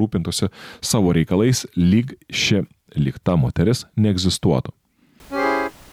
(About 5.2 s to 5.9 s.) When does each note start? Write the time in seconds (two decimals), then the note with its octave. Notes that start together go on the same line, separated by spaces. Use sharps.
5.31 C#4
5.34 G4
5.37 C5
5.40 G#4
5.43 E4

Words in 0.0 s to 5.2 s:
rūpintųsi savo reikalais, lyg ši likta moteris neegzistuotų.